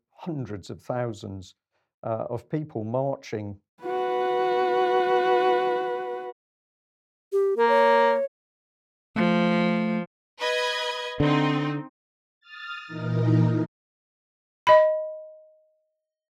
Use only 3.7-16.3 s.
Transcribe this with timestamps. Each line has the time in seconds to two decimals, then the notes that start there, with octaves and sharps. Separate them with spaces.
3.83 F#4 B4
7.32 G4
7.57 A#3 A#4
7.69 C#5
9.16 F3 A3
10.39 B4 D#5 G#6
11.20 D3 C4 D#4
12.40 D#6 F6 A6
12.87 A#2 E3 D#4 A#4
14.67 D#5 B5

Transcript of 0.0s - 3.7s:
hundreds of thousands of people marching